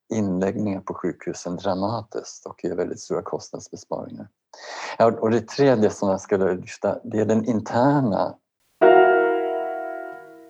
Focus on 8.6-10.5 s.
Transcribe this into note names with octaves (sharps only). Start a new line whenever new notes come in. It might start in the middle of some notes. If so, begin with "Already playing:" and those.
E4 F#4 A#4 F5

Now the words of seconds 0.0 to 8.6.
inläggningar på sjukhusen dramatiskt och ger väldigt stora kostnadsbesparingar. Ja, och det tredje som jag skulle lyfta det är den interna